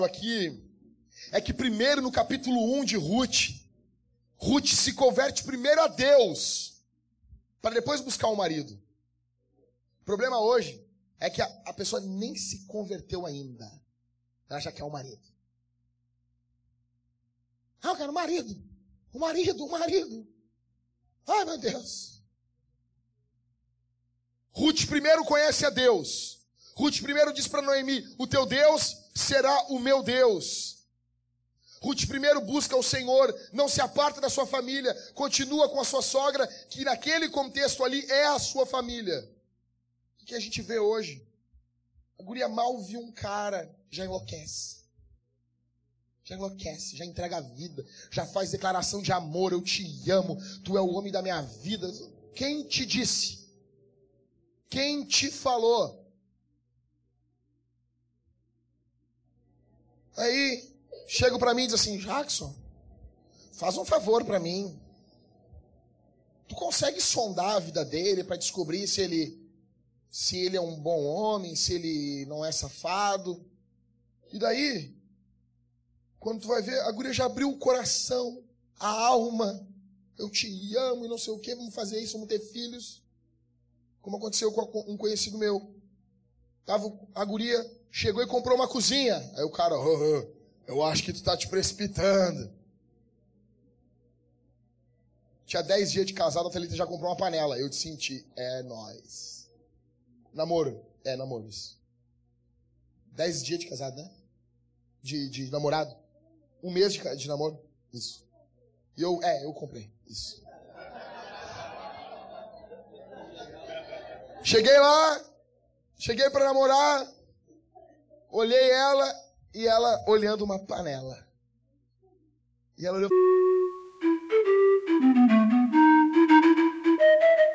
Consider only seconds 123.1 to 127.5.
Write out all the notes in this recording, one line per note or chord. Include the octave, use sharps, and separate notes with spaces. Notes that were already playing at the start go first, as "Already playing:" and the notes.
Already playing: F#4
E4
A4
G4
E4
C4
B3
A3
B3
D#4
E4
D#4
E4
E4
E4
D#5
E5
D#5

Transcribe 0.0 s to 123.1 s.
aqui é que primeiro no capítulo 1 de Ruth, Ruth se converte primeiro a Deus, para depois buscar um marido. O problema hoje é que a, a pessoa nem se converteu ainda. Ela já quer um marido. Ah, eu quero um marido. O marido, o marido. Ai, meu Deus. Ruth primeiro conhece a Deus. Ruth primeiro diz para Noemi: O teu Deus será o meu Deus. Ruth primeiro busca o Senhor, não se aparta da sua família, continua com a sua sogra, que naquele contexto ali é a sua família. O que a gente vê hoje? A guria mal viu um cara, já enlouquece. Já enlouquece, já entrega a vida, já faz declaração de amor, eu te amo, tu é o homem da minha vida. Quem te disse? Quem te falou? Aí, chega para mim e diz assim: Jackson, faz um favor para mim. Tu consegue sondar a vida dele para descobrir se ele se ele é um bom homem, se ele não é safado. E daí, quando tu vai ver, a guria já abriu o coração, a alma. Eu te amo e não sei o que, vamos fazer isso, vamos ter filhos. Como aconteceu com um conhecido meu. Tava, a guria chegou e comprou uma cozinha. Aí o cara, oh, oh, eu acho que tu tá te precipitando. Tinha 10 dias de casado, a Thalita já comprou uma panela. Eu te senti, é nós. Namoro. É, namoro, isso. 10 dias de casado, né? De, de namorado. Um mês de, de namoro. Isso. E eu, é, eu comprei. Isso. Cheguei lá, cheguei para namorar, olhei ela e ela olhando uma panela. E ela olhou